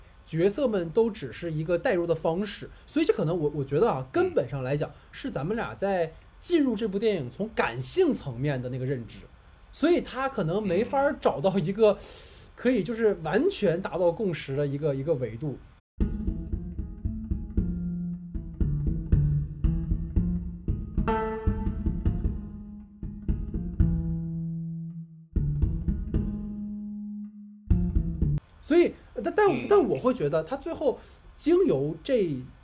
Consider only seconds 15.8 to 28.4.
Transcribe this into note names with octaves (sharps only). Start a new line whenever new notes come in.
G#3
E3
F3
G#3
A3
G#3
F3
E3
D3
E3
D3
E3
E3
F3
G#3
G#3
A3
G#3
G#3
F3
F3
G#3
G#3
G#3
F3
E3
D3
E3
G#3
G#3
F3
E3
D3